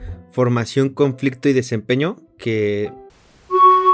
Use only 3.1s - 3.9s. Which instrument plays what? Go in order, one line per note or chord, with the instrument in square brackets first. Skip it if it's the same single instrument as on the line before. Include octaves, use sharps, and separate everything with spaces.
[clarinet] F#4 [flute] C#6